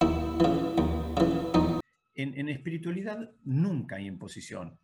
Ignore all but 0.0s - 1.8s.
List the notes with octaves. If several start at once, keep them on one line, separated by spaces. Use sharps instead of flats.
D#2 E4
C#3 E3
D#2
C#3 E3
E2 D#4